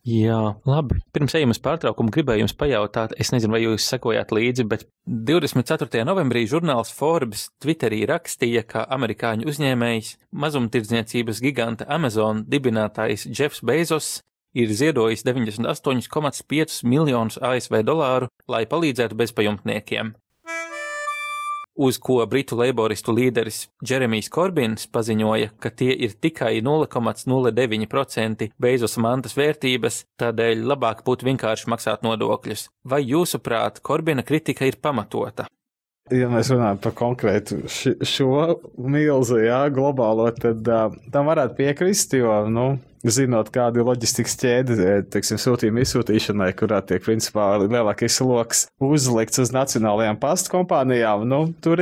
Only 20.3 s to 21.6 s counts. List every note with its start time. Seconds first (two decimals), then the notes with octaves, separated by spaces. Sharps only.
20.47 E4
20.71 D5
21.07 D6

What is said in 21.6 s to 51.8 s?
uz ko britu leiboristu līderis Džeremijs Korbins paziņoja, ka tie ir tikai 0,09% Beizos mantas vērtības, tādēļ labāk būtu vienkārši maksāt nodokļus. Vai jūsuprāt, Korbina kritika ir pamatota? ja mēs runājam par konkrētu šo milzu, jā, globālo, tad uh, tam varētu piekrist, jo, nu, zinot, kāda ir loģistikas ķēde, teiksim, sūtījuma izsūtīšanai, kurā tiek, principā, lielākais sloks uzlikts uz nacionālajām pastu kompānijām, nu, tur